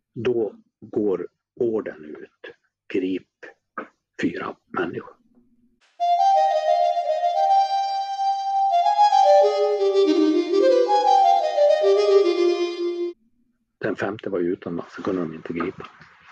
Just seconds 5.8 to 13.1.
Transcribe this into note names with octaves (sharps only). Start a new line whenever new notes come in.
F5
G5
D#5
F5
D#5
F5
F5
F5
D5
D#5
F5
G5
G5
F5
G#5
G#5
G5
D5
G#4
G4
G4
D#4
F4
D#4
F4
G4
C5
B4
G#5
G5
F5
F5
D#5
D5
D#5
G4
G#4
G4
F4
F4